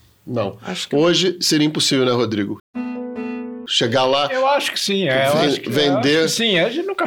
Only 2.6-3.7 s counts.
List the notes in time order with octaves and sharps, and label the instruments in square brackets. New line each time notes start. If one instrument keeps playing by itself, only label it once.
[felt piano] A3 A4 [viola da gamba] B3
[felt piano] B3 B4
[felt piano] A3 A4 [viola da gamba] B3